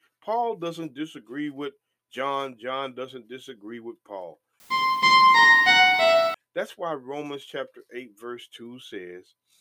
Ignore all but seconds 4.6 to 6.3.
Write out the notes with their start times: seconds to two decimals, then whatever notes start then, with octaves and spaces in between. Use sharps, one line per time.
4.71 C6
5.03 C6
5.35 A#5
5.66 F#5
5.99 E5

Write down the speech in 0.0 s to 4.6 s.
Paul doesn't disagree with John. John doesn't disagree with Paul.